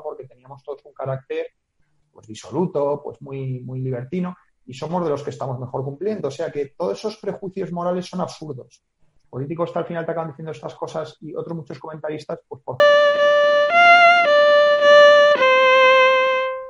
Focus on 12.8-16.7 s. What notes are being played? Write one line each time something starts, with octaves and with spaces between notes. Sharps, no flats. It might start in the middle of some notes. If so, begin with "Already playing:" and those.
Already playing: D5
D5
F5
D5
D5
C5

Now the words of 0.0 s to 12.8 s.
Porque teníamos todos un carácter pues disoluto, pues muy, muy libertino, y somos de los que estamos mejor cumpliendo. O sea que todos esos prejuicios morales son absurdos. Políticos hasta al final te acaban diciendo estas cosas y otros muchos comentaristas, pues por